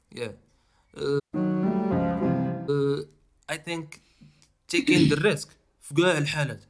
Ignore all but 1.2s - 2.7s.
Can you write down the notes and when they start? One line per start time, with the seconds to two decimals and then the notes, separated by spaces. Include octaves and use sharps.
1.34 D#3 F#3
1.63 F#3 G3 A3
1.91 C#2 F3
2.20 C3 E3 F3 G3